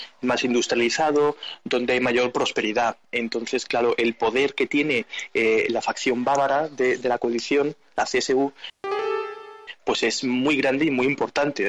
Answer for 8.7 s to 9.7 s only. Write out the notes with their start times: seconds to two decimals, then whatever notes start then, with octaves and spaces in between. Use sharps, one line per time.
8.84 G4
8.91 G#4
8.99 A4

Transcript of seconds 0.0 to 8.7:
el más industrializado, donde hay mayor prosperidad. Entonces, claro, el poder que tiene eh, la facción bávara de, de, la coalición, la CSU,